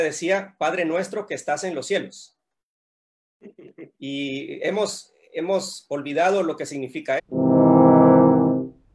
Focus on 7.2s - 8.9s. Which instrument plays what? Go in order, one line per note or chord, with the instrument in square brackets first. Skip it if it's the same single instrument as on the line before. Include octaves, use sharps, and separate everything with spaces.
[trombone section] G#2 C3 D#3 E3